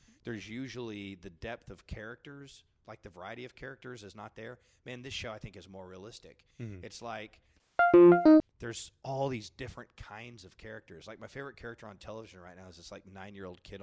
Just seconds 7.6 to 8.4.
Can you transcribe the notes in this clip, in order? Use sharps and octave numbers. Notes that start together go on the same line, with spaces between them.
F5
F3
F5
D#4